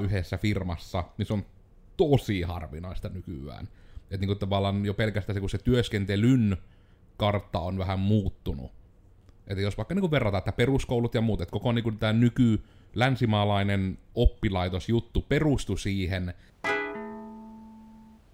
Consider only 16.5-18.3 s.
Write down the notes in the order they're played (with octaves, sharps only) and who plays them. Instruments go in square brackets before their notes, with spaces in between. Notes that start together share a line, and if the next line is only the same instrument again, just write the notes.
[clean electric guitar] D4 E5 G#5 [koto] E4 G#4 B4
[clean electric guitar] A3